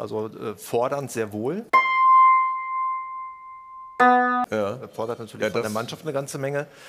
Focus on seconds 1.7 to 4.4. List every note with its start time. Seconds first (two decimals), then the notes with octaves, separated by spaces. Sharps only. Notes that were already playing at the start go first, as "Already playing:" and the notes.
1.73 C6
4.00 B3